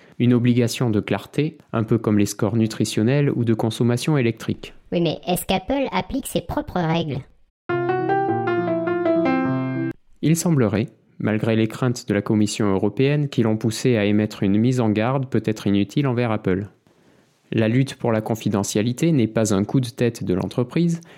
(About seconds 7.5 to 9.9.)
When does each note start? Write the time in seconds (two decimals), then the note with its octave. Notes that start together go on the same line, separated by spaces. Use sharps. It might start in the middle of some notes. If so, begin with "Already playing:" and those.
7.69 C3 F4
7.89 F#4
7.99 E3
8.09 G4
8.28 A#2 G4
8.47 F4
8.57 F3
8.67 E4
8.87 A2 F4
9.05 E4
9.15 F3
9.25 C4
9.45 C3
9.75 E3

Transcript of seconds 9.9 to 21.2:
Il semblerait, malgré les craintes de la Commission européenne qui l'ont poussé à émettre une mise en garde peut-être inutile envers Apple. La lutte pour la confidentialité n'est pas un coup de tête de l'entreprise,